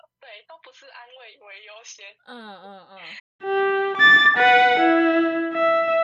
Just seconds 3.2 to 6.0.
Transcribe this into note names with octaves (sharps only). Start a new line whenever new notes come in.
G4
D6 A6
B4 F#5
E4
E5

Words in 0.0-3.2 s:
嗯、对，都不是安慰为优先，嗯嗯嗯，